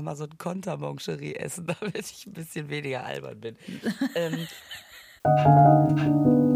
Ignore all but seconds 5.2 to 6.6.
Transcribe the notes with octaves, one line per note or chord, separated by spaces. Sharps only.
D3 D#5 F#5
D3 F5 G#5
F5
D#4 D#5 F#5
D3
D4
B3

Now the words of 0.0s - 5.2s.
mal so ein Kontermoncherie essen, damit ich ein bisschen weniger albern bin. ähm,